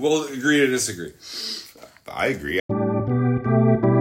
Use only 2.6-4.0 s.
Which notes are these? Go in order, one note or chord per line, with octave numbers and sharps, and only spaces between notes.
A2 G3 D4 G4
B2 B3 G4
B2 A3 G4
B2 G3 E4 G4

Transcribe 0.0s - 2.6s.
We'll agree to disagree. I agree.